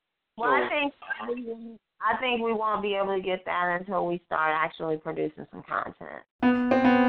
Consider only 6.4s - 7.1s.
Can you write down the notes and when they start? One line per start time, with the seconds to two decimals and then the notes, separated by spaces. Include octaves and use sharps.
6.43 B3
6.71 C4
6.84 B3